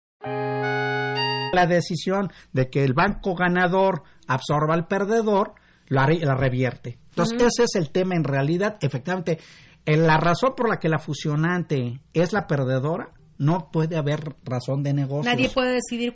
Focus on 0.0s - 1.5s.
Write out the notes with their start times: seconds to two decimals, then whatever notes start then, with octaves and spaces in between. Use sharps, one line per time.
0.24 C3 G#4 D#5 G5
0.63 F#5
1.15 A#5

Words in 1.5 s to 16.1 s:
la decisión de que el banco ganador absorba al perdedor, la, la revierte. Entonces, ese es el tema en realidad. Efectivamente, la razón por la que la fusionante es la perdedora no puede haber razón de negocio. Nadie puede decidir